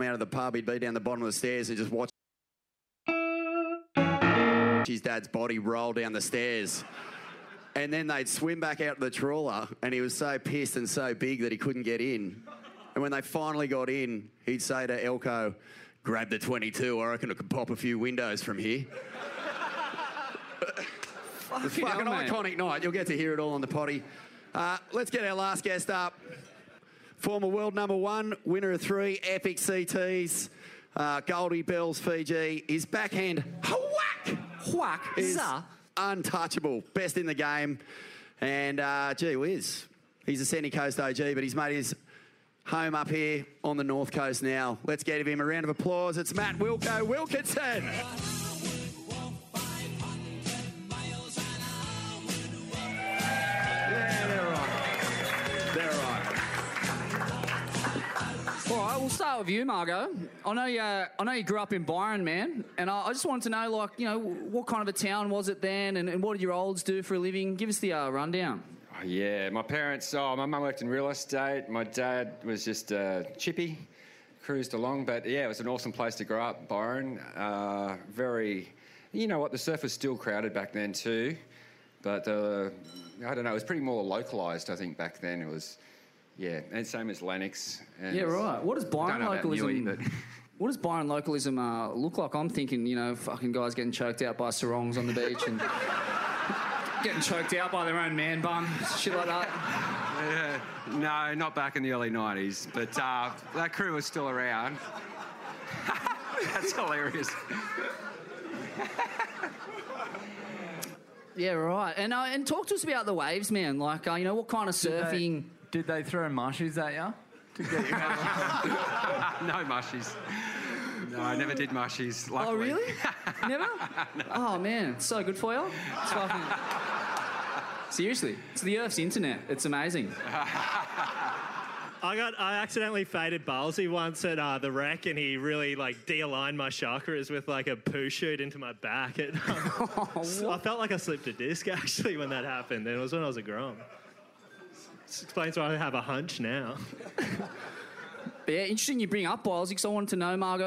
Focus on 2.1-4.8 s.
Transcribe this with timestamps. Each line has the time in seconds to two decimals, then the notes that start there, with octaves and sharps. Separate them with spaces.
3.08 E4
3.97 F#2 E3 C#4
4.21 A1 F3 D#4
4.35 A#3